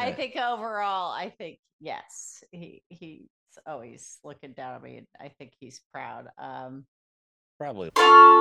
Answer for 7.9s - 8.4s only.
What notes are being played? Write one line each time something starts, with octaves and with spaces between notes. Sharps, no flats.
C#4 F4 A4 C6